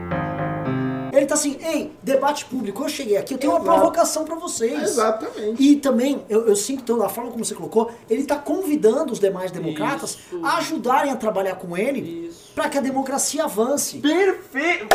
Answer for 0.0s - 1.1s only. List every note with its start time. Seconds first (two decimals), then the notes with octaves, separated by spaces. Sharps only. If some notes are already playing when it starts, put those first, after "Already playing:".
Already playing: F2
0.11 G#1
0.38 G#1
0.65 C3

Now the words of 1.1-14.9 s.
Ele tá assim, ei, debate público, eu cheguei aqui, eu tenho uma Exato. provocação pra vocês. Exatamente. E também, eu, eu sinto, então, da forma como você colocou, ele tá convidando os demais democratas Isso. a ajudarem a trabalhar com ele Isso. Pra que a democracia avance. Perfeito!